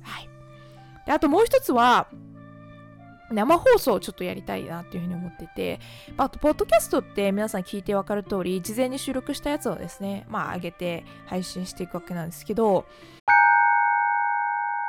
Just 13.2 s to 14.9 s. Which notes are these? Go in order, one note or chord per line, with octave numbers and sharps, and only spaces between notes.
G#5 A#5 F#6 G6 C#7